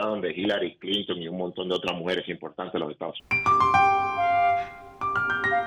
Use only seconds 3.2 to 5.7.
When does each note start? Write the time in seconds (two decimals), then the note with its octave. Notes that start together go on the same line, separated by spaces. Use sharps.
3.31 D7
3.46 D6
3.60 C6
3.74 G5
4.17 F5
5.01 D6
5.16 F6
5.30 G6
5.44 A#6
5.51 F5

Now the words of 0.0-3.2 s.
donde Hillary Clinton y un montón de otras mujeres importantes de los Estados